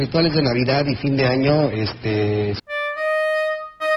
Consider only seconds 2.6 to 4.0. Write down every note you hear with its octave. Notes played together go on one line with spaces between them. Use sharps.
D5
D#5
D#5